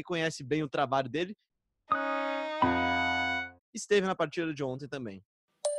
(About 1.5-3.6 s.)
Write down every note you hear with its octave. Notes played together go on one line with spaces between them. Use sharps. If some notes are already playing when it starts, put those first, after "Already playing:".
C#4 D#4 D#6 F#6
F2 F5 F#5 B5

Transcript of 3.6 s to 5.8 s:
Esteve na partida de ontem também.